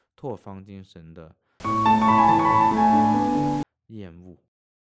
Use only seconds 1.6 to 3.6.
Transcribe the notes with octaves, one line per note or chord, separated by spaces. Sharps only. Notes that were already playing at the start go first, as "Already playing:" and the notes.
A2 C#6
A3 A5
C#6
A2 B5
G#5
E3 A5
C#6
B5
A2
A5
A3
G#5
D4
B3
D3